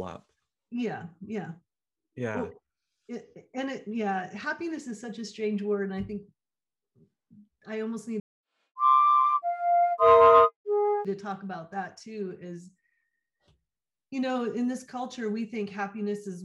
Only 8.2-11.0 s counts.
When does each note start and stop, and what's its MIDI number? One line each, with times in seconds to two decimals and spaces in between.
8.78 9.35 84
8.78 9.35 86
9.43 9.93 77
10.00 10.42 70
10.00 10.42 76
10.00 10.42 84
10.00 10.42 87
10.66 11.00 68